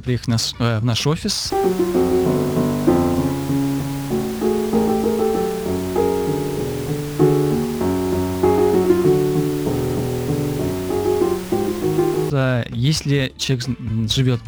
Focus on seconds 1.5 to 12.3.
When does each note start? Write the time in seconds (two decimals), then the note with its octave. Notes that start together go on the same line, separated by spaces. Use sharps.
1.52 G4
1.63 F#3 F#4
1.79 F4
1.94 F2 F#4
2.11 F#4
2.25 G1
2.56 G1
2.87 F2 F4
3.18 C#3
3.49 C#3
3.80 C#3
4.10 A1 F#4
4.41 A3 F#4 G#4
4.73 A1 G#4 A#4
4.87 G4 A4
5.03 A3 G#4 A#4
5.18 G4 A4
5.34 F#3 G4 A4
5.66 F#2
5.96 F#2 G#4 A#4
6.27 D3
6.57 E1
6.88 D3
7.19 D3 F#4 G#4
7.50 D#2
7.81 F#2
8.12 F#2
8.43 F#2 F#4 G#4
8.58 F#4 G#4
8.73 F#3 F#4
8.84 F#4
8.90 F4
9.04 D3 F#4
9.35 D3
9.66 E1
9.97 E1
10.28 D3
10.59 F#2
10.89 F#2 F#4 G#4
11.05 F#4 G#4
11.21 F#3 F4 G4
11.52 G#2 F4 G4
11.67 F4
11.82 D#3 F#4
11.98 F4 G4
12.13 D#3 F#4 G#4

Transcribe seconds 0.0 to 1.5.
приехать в наш, э, в наш офис.